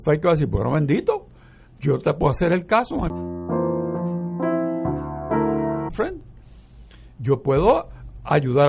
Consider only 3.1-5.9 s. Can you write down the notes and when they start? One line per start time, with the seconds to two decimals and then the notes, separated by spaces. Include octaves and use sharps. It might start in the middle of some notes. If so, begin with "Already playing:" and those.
Already playing: F2
3.49 E3 A#3 F4 C5
3.94 F3
4.40 C4 E4
4.85 D2
5.30 D3 A3 E4 A#4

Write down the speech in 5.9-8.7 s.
friend. Yo puedo ayudar